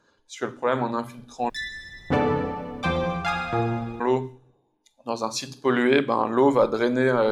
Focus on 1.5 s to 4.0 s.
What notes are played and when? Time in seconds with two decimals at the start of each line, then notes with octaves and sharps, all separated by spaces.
1.54 A6 B6
2.10 F2 G#2 C#3 B3 A4 D5
2.83 E2 F3 C5 G5 D6
3.25 F5 G#5 D#6
3.53 A#2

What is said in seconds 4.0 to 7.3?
l'eau, dans un site pollué, ben, l'eau va drainer euh,